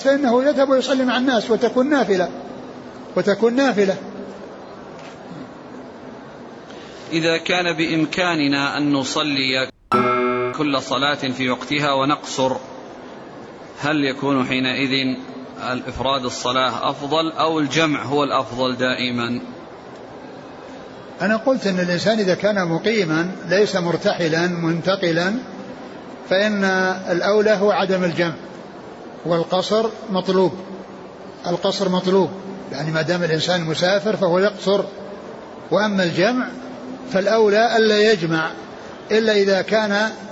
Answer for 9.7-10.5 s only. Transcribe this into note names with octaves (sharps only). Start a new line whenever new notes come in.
B2 E6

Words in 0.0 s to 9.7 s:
فإنه يذهب ويصلي مع الناس وتكون نافلة وتكون نافلة. إذا كان بإمكاننا أن نصلي